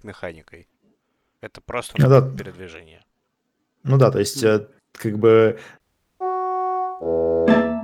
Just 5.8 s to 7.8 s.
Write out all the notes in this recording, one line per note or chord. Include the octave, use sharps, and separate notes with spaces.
F#4
E2
A#3 E5 A5